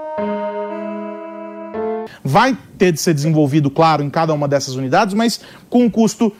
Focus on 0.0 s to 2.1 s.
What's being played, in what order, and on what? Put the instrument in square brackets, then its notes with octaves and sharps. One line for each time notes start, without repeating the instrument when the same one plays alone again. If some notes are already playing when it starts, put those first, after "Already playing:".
Already playing: [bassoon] D#4
[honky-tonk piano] G#3
[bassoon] E4
[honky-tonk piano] A3 [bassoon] F4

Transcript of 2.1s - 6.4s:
vai ter de ser desenvolvido, claro, em cada uma dessas unidades, mas com um custo